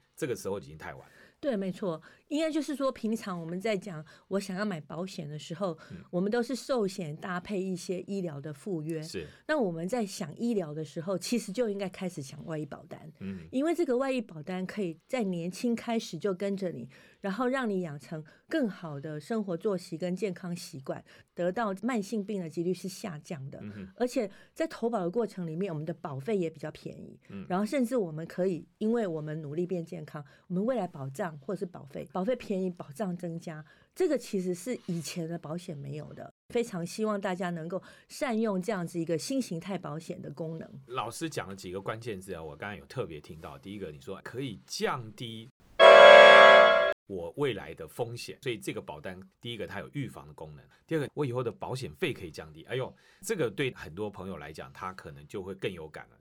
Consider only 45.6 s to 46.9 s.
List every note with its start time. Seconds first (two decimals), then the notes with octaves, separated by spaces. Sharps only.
45.80 F3 G3 A#3 C#5 D5 E5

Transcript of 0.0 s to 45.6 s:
这个时候已经太晚。对，没错，应该就是说，平常我们在讲我想要买保险的时候，我们都是寿险搭配一些医疗的附约。是，那我们在想医疗的时候，其实就应该开始想外医保单。嗯，因为这个外医保单可以在年轻开始就跟着你，然后让你养成更好的生活作息跟健康习惯，得到慢性病的几率是下降的。嗯而且在投保的过程里面，我们的保费也比较便宜。嗯，然后甚至我们可以，因为我们努力变健康，我们未来保障。或是保费，保费便宜，保障增加，这个其实是以前的保险没有的。非常希望大家能够善用这样子一个新形态保险的功能。老师讲了几个关键字啊，我刚才有特别听到。第一个，你说可以降低。